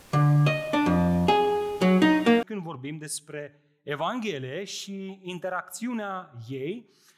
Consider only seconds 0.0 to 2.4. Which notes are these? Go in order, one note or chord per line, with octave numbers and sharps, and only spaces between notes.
D3
D#5
D4
F2
G#4
F#3
D#4
A#3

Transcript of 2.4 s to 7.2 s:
când vorbim despre Evanghelie și interacțiunea ei